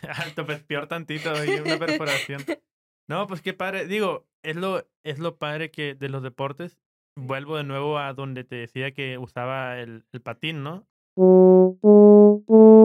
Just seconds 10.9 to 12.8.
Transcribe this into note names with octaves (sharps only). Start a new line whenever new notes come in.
F#3
G#3
A3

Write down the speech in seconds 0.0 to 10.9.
Alto, pues peor tantito y una perforación. No, pues qué padre. Digo, es lo, es lo padre que de los deportes. Vuelvo de nuevo a donde te decía que usaba el, el patín, ¿no?